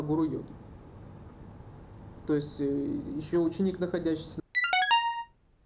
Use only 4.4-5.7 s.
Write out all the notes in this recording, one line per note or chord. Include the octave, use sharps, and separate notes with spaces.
B6
F6
F#5
G#6
A#5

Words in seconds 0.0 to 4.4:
гуру-йоги. То есть э, еще ученик, находящийся